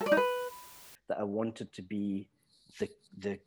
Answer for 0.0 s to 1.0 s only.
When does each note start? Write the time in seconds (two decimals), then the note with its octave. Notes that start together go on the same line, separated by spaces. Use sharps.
0.01 A4
0.06 D5
0.12 D#4
0.17 B4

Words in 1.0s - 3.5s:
that I wanted to be the, the